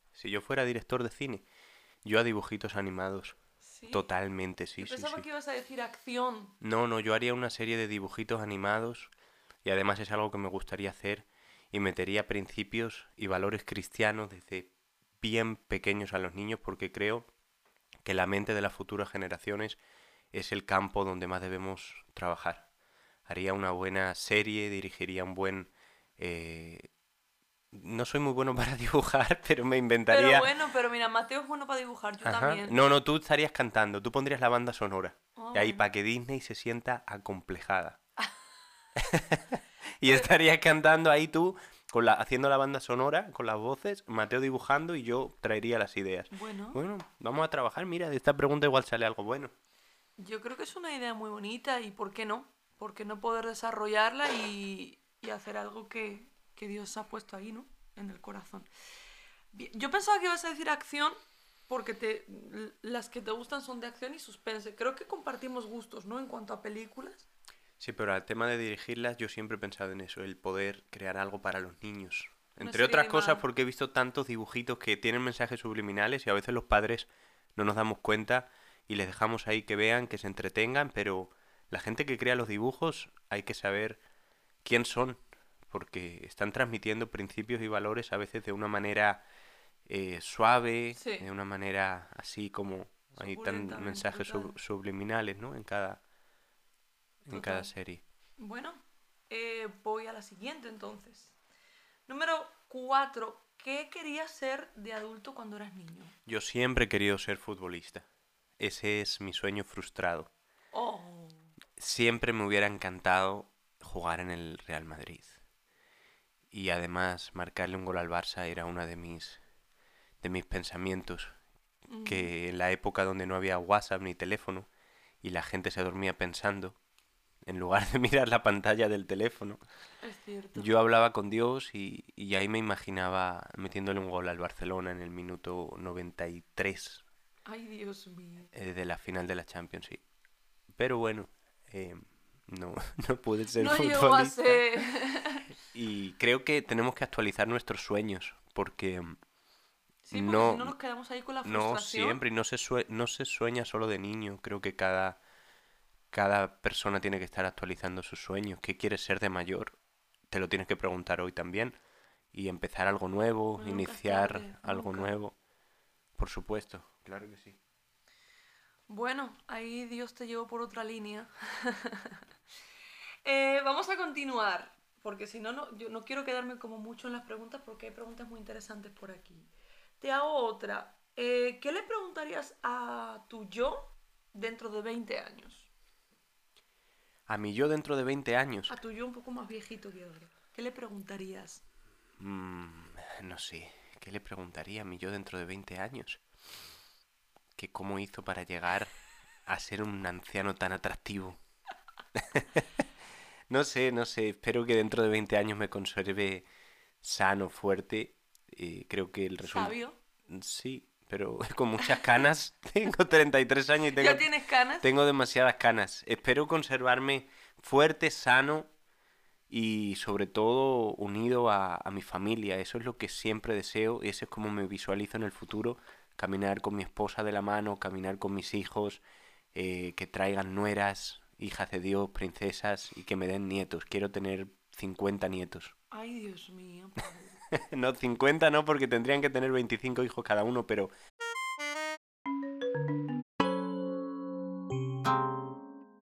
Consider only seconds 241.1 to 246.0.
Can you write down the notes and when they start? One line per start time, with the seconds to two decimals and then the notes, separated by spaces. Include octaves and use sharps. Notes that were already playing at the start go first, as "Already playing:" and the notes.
241.20 A#4
241.35 C6
241.59 D4
241.75 D#4
242.26 C#4
242.43 C#5
242.61 B4
242.75 D3
242.88 D4
243.08 B3
243.40 F#3 C#4 A4 C5 G#5 B5
244.70 C3 G4
245.05 G#3 A#3 C4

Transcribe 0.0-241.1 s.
Si yo fuera director de cine, yo a dibujitos animados. Sí. Totalmente, sí, pensaba sí. que ibas a decir acción. No, no, yo haría una serie de dibujitos animados y además es algo que me gustaría hacer y metería principios y valores cristianos desde bien pequeños a los niños porque creo que la mente de las futuras generaciones es el campo donde más debemos trabajar. Haría una buena serie, dirigiría un buen... eh, No soy muy bueno para dibujar, pero me inventaría... Pero bueno, pero mira, Mateo es bueno para dibujar, yo Ajá. también. No, no, tú estarías cantando, tú pondrías la banda sonora. Y ahí para que Disney se sienta acomplejada. y estarías cantando ahí tú, con la, haciendo la banda sonora, con las voces, Mateo dibujando y yo traería las ideas. Bueno. Bueno, vamos a trabajar, mira, de esta pregunta igual sale algo bueno. Yo creo que es una idea muy bonita y ¿por qué no? ¿Por qué no poder desarrollarla y, y hacer algo que, que Dios ha puesto ahí, ¿no? En el corazón. Bien, Yo pensaba que ibas a decir acción porque te, las que te gustan son de acción y suspense. Creo que compartimos gustos, ¿no? En cuanto a películas. Sí, pero al tema de dirigirlas yo siempre he pensado en eso, el poder crear algo para los niños. Entre otras cosas porque he visto tantos dibujitos que tienen mensajes subliminales y a veces los padres no nos damos cuenta y les dejamos ahí que vean, que se entretengan, pero la gente que crea los dibujos hay que saber quién son porque están transmitiendo principios y valores a veces de una manera eh, suave, Sí. de una manera así como hay tan mensajes sub- subliminales, ¿no? En cada en cada serie. Bueno, eh, voy a la siguiente entonces. Número 4. ¿Qué querías ser de adulto cuando eras niño? Yo siempre he querido ser futbolista. Ese es mi sueño frustrado. Oh, Siempre me hubiera encantado jugar en el Real Madrid. Y además marcarle un gol al Barça era una de mis de mis pensamientos. Que en la época donde no había WhatsApp ni teléfono y la gente se dormía pensando, en lugar de mirar la pantalla del teléfono, es cierto. yo hablaba con Dios y, y ahí me imaginaba metiéndole un gol al Barcelona en el minuto 93 Ay, Dios mío. eh, de la final de la Champions, sí. Pero bueno, eh, no, no pude ser no futbolista. llegó a ser. Y creo que tenemos que actualizar nuestros sueños, porque mm, Sí, porque No, si no nos quedamos ahí con la no frustración. siempre, y no se, sue- no se sueña solo de niño. Creo que cada, cada persona tiene que estar actualizando sus sueños. ¿Qué quieres ser de mayor? Te lo tienes que preguntar hoy también. Y empezar algo nuevo, iniciar tarde, algo nunca. nuevo. Por supuesto, claro que sí. Bueno, ahí Dios te llevó por otra línea. Eh, vamos a continuar, porque si no, no, yo no quiero quedarme como mucho en las preguntas, porque hay preguntas muy interesantes por aquí. Te hago otra. Eh, ¿Qué le preguntarías a tu yo dentro de 20 años? A mí yo dentro de 20 años, A tu yo un poco más viejito que ahora. ¿Qué le preguntarías? mm, no sé, ¿qué le preguntaría a mí yo dentro de 20 años? Que cómo hizo para llegar a ser un anciano tan atractivo. no sé, no sé, espero que dentro de 20 años me conserve sano, fuerte. eh, creo que el resultado... ¿Sabio? Sí, pero con muchas canas. Tengo 33 años y tengo... ¿Ya tienes canas? Tengo demasiadas canas. Espero conservarme fuerte, sano y sobre todo unido a, a mi familia. Eso es lo que siempre deseo y eso es como me visualizo en el futuro. Caminar con mi esposa de la mano, caminar con mis hijos, eh, que traigan nueras, hijas de Dios, princesas y que me den nietos. Quiero tener 50 nietos. Ay, Dios mío. No, 50 no, porque tendrían que tener 25 hijos cada uno, pero